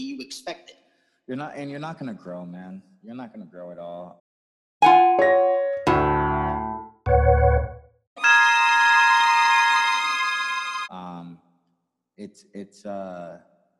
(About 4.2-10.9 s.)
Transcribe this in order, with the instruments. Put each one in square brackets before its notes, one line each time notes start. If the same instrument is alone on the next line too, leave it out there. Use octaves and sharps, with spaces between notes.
[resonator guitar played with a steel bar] F4 F#5 G#5
[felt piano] C#5 A#6
[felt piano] D2 [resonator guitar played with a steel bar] A2
[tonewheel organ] D2 A2 B4 C#5 F#5
[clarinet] A#5 [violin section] C6 D#6 [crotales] F6 G#6 E7